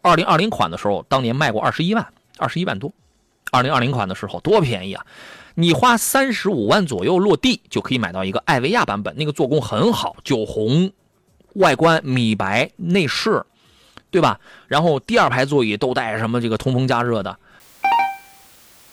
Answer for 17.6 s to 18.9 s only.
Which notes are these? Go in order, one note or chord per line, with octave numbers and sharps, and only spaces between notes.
G5
A#5
G5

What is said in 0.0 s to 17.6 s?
2020款的时候，当年卖过21万，21万多。2020款的时候多便宜啊！你花三十五万左右落地就可以买到一个艾维亚版本，那个做工很好，酒红，外观米白，内饰，对吧？然后第二排座椅都带什么这个通风加热的，